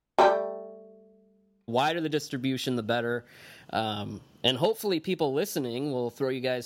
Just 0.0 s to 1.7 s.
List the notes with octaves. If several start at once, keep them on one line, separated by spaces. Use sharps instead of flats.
G3 A3 G4